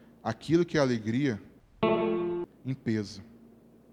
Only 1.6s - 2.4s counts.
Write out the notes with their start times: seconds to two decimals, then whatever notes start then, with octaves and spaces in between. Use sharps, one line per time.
1.83 F3 A3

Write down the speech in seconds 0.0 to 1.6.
aquilo que é alegria